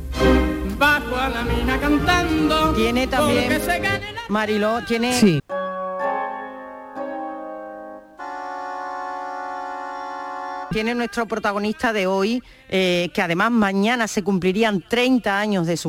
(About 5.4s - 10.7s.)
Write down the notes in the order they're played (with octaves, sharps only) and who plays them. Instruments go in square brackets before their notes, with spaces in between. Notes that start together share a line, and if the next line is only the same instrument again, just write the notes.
[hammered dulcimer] F#3 G#5
G#3 C4 C#5 A5
C4 D#4 C#5
[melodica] C#4 D4 F4 F#4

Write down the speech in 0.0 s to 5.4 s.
Bajo a la mina cantando. Tiene también, Mariló, tiene, Sí.